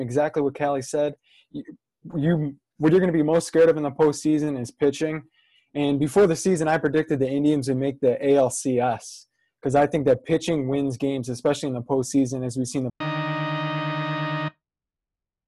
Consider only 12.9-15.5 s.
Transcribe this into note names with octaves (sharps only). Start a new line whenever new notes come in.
D3 D#3 D#5 A#5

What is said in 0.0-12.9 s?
Exactly what Callie said. You, you what you're going to be most scared of in the postseason is pitching. And before the season, I predicted the Indians would make the ALCS because I think that pitching wins games, especially in the postseason, as we've seen the